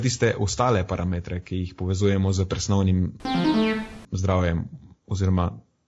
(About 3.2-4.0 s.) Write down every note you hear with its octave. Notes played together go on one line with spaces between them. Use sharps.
C4
F3
D#4
A3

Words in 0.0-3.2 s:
tiste ostale parametre, ki jih povezujemo z presnovnim